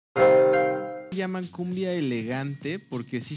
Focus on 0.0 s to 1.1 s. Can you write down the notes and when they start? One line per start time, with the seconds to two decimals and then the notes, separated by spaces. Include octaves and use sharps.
0.16 C3 D#3 G3 C4 D#5 F5
0.53 F5 G5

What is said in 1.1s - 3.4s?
llaman cumbia elegante, porque sí